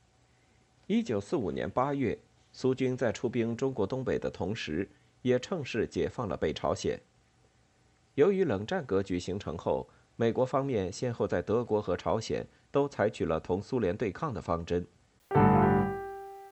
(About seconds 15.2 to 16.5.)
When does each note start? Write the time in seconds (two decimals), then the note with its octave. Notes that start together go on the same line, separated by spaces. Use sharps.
15.31 G4
15.35 A1 G2 D3 A4
15.55 F4
15.62 G4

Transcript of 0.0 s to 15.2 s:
一九四五年八月，苏军在出兵中国东北的同时，也趁势解放了北朝鲜。由于冷战格局形成后，美国方面先后在德国和朝鲜都采取了同苏联对抗的方针，